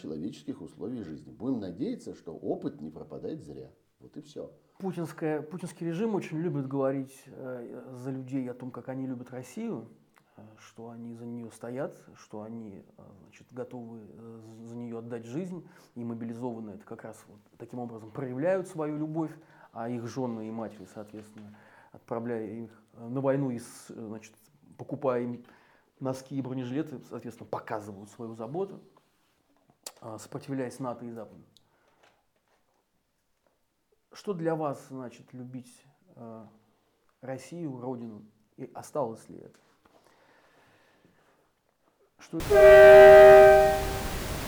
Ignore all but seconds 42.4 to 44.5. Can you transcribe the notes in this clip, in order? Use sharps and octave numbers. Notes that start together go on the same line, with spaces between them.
G4 D#5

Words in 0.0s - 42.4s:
человеческих условий жизни. Будем надеяться, что опыт не пропадает зря. Вот и все. Путинская, путинский режим очень любит говорить э, за людей о том, как они любят Россию, что они за нее стоят, что они э, значит, готовы э, за нее отдать жизнь, и мобилизованные это как раз вот таким образом проявляют свою любовь, а их жены и матери, соответственно, отправляя их э, на войну и значит, покупая им носки и бронежилеты, соответственно, показывают свою заботу, сопротивляясь НАТО и Западу. Что для вас значит любить Россию, Родину? И осталось ли это? Что